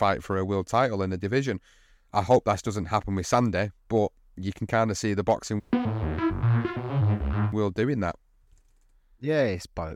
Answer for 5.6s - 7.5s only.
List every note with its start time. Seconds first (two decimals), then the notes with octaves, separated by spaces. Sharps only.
5.73 B3
5.85 A2
6.02 D#2
6.18 E4
6.30 F#1
6.42 A#2
6.65 F4
6.76 B2
6.89 C#3
7.01 G#2
7.20 C#2
7.33 G#2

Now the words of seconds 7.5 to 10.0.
world doing that. Yeah, it's.